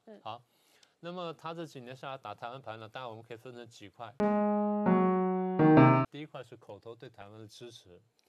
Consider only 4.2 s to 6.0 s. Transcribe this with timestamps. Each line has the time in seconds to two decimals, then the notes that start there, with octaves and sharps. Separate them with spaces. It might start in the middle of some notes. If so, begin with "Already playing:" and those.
Already playing: G#3
4.86 F#3
5.59 D#3
5.77 C3